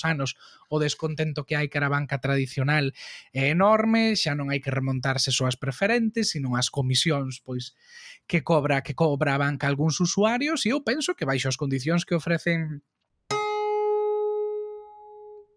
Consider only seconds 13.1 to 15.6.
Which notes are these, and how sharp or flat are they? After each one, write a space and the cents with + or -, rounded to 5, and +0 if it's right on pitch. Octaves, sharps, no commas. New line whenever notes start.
G#4 +20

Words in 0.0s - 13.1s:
anos o descontento que hai cara a banca tradicional é enorme, xa non hai que remontarse só preferentes, sino as comisións pois que cobra que cobra a banca algúns usuarios e eu penso que baixo as condicións que ofrecen